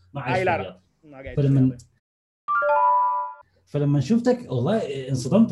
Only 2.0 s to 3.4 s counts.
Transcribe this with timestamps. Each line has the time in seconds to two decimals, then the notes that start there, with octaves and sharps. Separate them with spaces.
2.48 D6
2.55 F6
2.62 D5
2.69 A5
2.76 B5